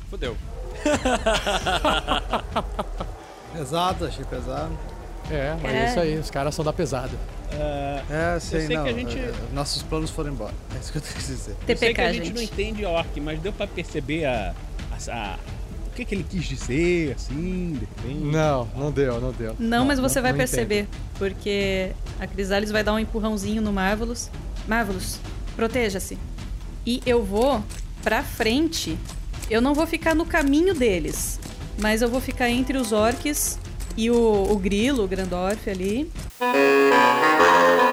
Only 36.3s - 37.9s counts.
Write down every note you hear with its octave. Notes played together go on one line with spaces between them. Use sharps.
B3
C#3
B2
D#3
F2
B3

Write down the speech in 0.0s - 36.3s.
Fudeu. Pesado, achei pesado. É, mas é isso aí. Os caras são da pesada. É, sei, sei não. que a gente- é, nossos planos foram embora. É isso que eu tenho que dizer. Eu sei que TPK, a gente gente. não entende orc, mas deu pra perceber a, a, a o que, que ele quis dizer, assim, de repente. Não, não deu, não deu. Não, mas você vai não perceber, porque a Crisales vai dar um empurrãozinho no Marvelous. Marvelous, proteja-se. E eu vou pra frente. Eu não vou ficar no caminho deles, mas eu vou ficar entre os orcs e o, o grilo, o Grandorf ali.